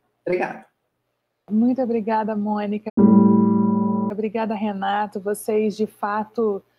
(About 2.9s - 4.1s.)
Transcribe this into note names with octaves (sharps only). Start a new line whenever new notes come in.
A2 G3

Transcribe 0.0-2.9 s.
Obrigada. Muito obrigada, Mônica.